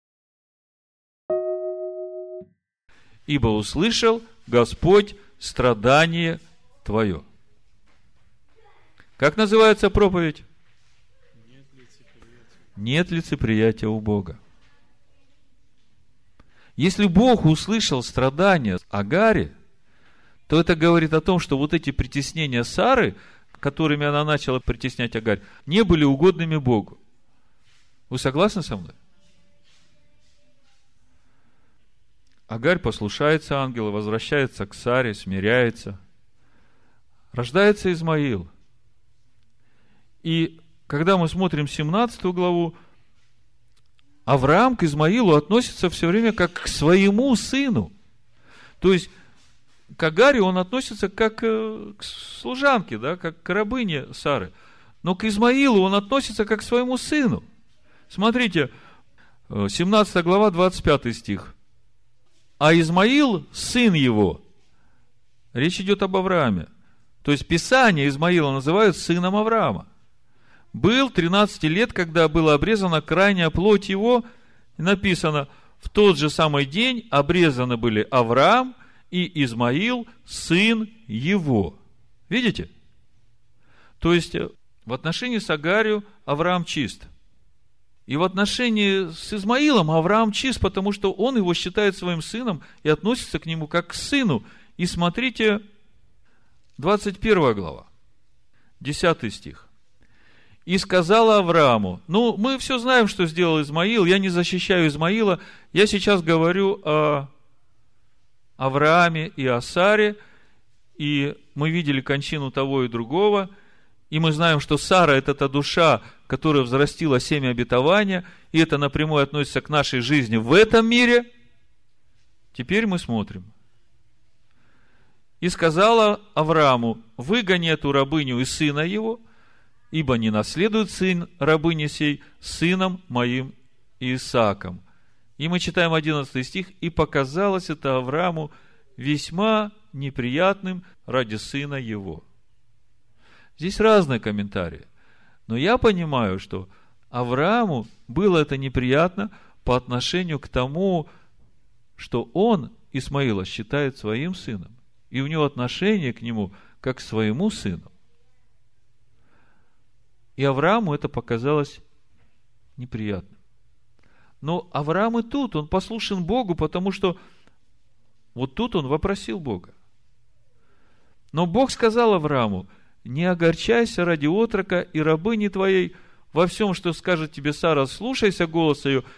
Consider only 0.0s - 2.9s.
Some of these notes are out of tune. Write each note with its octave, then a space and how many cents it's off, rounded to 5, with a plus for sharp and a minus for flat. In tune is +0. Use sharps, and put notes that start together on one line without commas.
F#4 -25 D#5 +15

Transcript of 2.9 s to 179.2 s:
ибо услышал Господь страдание твое. Как называется проповедь? Нет лицеприятия. Нет у Бога. Если Бог услышал страдания Агаре, то это говорит о том, что вот эти притеснения Сары, которыми она начала притеснять Агарь, не были угодными Богу. Вы согласны со мной? Агарь послушается ангела, возвращается к Саре, смиряется. Рождается Измаил. И когда мы смотрим 17 главу, Авраам к Измаилу относится все время как к своему сыну. То есть, к Агаре он относится как э, к служанке, да, как к рабыне Сары. Но к Измаилу он относится как к своему сыну. Смотрите, 17 э, глава, 25 стих. А Измаил, сын его, речь идет об Аврааме. То есть, Писание Измаила называют сыном Авраама был 13 лет, когда была обрезана крайняя плоть его, написано, в тот же самый день обрезаны были Авраам и Измаил, сын его. Видите? То есть, э, в отношении с Агарию Авраам чист. И в отношении с Измаилом Авраам чист, потому что он его считает своим сыном и относится к нему как к сыну. И смотрите, 21 глава, 10 стих и сказала Аврааму, ну, мы все знаем, что сделал Измаил, я не защищаю Измаила, я сейчас говорю о Аврааме и о Саре, и мы видели кончину того и другого, и мы знаем, что Сара– это та душа, которая взрастила семя обетования, и это напрямую относится к нашей жизни в этом мире. Теперь мы смотрим. И сказала Аврааму, выгони эту рабыню и сына его– ибо не наследует сын рабыни сей сыном моим Исааком. И мы читаем 11 стих, и показалось это Аврааму весьма неприятным ради сына его. Здесь разные комментарии. Но я понимаю, что Аврааму было это неприятно по отношению к тому, что он Исмаила считает своим сыном. И у него отношение к нему как к своему сыну. И Аврааму это показалось неприятным. Но Авраам и тут, он послушен Богу, потому что вот тут он вопросил Бога. Но Бог сказал Аврааму, не огорчайся ради отрока и рабыни твоей, во всем, что скажет тебе Сара, слушайся голоса ее,